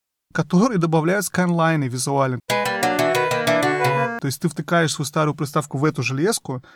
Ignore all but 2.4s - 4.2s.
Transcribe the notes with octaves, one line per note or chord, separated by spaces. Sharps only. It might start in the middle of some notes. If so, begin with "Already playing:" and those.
G#3 B4
G3 A#3
F#3 D4
E3 F#4
D#3 B4
D#3 A#3
E3 D4
D3 F#4
C#3 B4
A#3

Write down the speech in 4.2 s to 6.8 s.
То есть ты втыкаешь свою старую приставку в эту железку,